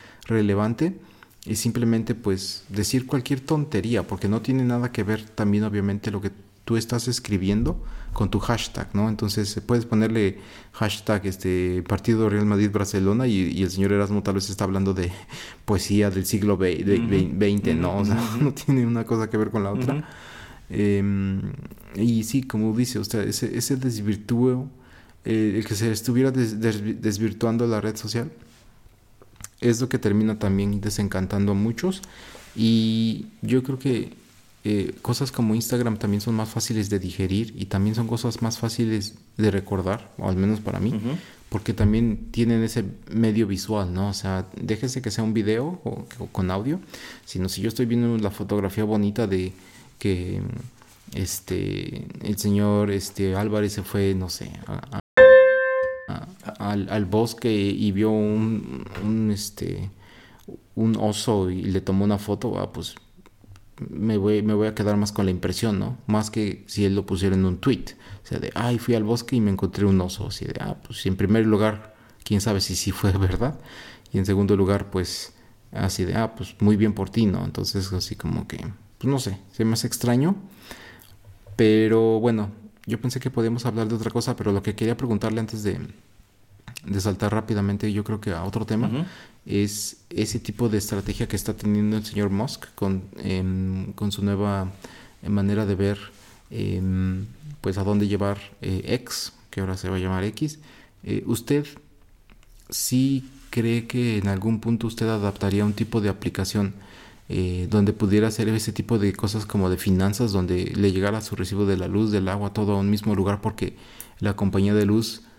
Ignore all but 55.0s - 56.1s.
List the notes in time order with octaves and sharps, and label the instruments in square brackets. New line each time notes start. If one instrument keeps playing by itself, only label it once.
[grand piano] C5 A6